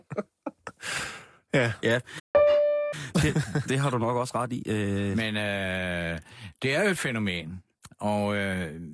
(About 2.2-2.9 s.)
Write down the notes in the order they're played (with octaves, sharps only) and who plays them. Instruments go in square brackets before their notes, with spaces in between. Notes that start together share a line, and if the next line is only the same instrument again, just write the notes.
[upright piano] D5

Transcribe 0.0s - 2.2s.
Ja. Ja. Ja,